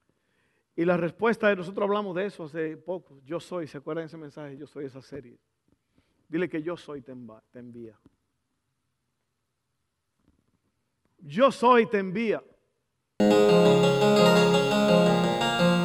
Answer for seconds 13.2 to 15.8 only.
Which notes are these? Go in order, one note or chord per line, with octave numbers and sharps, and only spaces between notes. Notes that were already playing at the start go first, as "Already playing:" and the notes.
Already playing: G#2
G#3
F3
C#3
C#4
G#3
F3 G#4
A#4
C#3 C#5
C#4
G#3
F3
A#2
A#2
A#3
F3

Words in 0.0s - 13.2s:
Y la respuesta de nosotros hablamos de eso hace poco. Yo soy, ¿se acuerdan ese mensaje? Yo soy esa serie. Dile que yo soy te envía. Yo soy te envía.